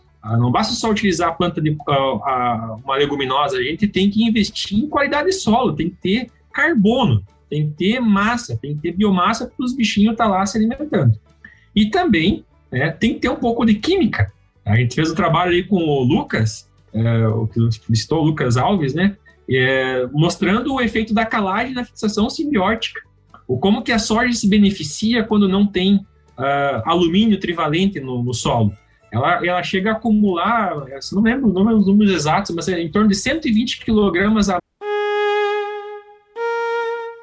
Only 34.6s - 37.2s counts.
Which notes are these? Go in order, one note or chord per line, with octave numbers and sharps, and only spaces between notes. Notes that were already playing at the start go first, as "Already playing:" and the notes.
G#4
A#4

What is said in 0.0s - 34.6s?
Ah, não basta só utilizar a planta de uh, uma leguminosa, a gente tem que investir em qualidade de solo, tem que ter carbono, tem que ter massa, tem que ter biomassa para os bichinhos estar tá lá se alimentando. E também né, tem que ter um pouco de química. A gente fez um trabalho ali com o Lucas, é, o que listou o Lucas Alves, né? É, mostrando o efeito da calagem na fixação simbiótica. O como que a soja se beneficia quando não tem uh, alumínio trivalente no, no, solo. Ela, ela chega a acumular, não lembro, não lembro os números exatos, mas é em torno de 120 quilogramas a